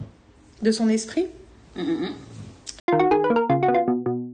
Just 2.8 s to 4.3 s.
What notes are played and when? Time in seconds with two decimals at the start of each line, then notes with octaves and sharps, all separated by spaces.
2.88 D#3 F4
2.99 F#4
3.11 D#3 G#4
3.24 B4
3.30 A#3
3.36 A#4
3.49 C#3 F4
3.63 F#4
3.68 B3
3.74 F4
3.88 B2
4.06 B2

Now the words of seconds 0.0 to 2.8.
de son esprit. Mm, mm, mm.